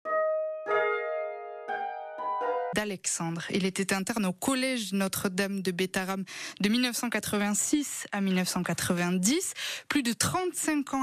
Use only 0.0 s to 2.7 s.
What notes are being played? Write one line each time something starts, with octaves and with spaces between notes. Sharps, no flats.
D#5
G#4 A#4 D#5 F5
F#5 G5
B5
B4 F5 A#5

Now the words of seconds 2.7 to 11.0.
d'Alexandre. Il était interne au collège Notre-Dame de Bétaram de 1986 à 1990. Plus de 35 ans